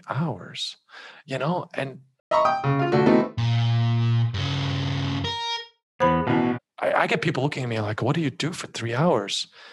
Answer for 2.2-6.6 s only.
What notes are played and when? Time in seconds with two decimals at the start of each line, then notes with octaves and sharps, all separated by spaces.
2.31 D#5 E5 A#5 B5 C#6
2.45 G5 D#6
2.64 C#3
2.79 F4 F5
2.92 D3 A3 F#4
3.06 E3 A3 B3 C4 D#4 F#4
3.38 A#2
4.34 G2 C#3
5.24 A#4
6.00 E2 B3 C5 B5
6.27 A1 B2 E3